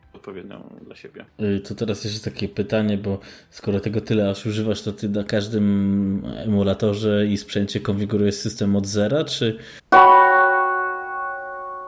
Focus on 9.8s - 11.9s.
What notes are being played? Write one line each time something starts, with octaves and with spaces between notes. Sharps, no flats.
F#4 C#5 G5 B5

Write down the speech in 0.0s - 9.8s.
odpowiednią dla siebie. Y, to teraz jeszcze takie pytanie, bo skoro tego tyle aż używasz, to ty na każdym emulatorze i sprzęcie konfigurujesz system od zera, czy